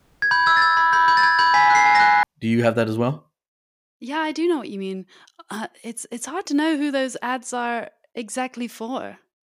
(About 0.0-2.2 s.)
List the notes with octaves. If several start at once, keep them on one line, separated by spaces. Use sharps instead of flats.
G#6
B5 G6
E6 G#6
A6
E6 G#6
B5 G#6
B5 G6
B5 G6
A6
B5 G#6
B5 G6
G#5 B6
F#6 C7
G#5
F#6 A#6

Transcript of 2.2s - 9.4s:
Do you have that as well? Yeah, I do know what you mean. Uh, it's it's hard to know who those ads are exactly for.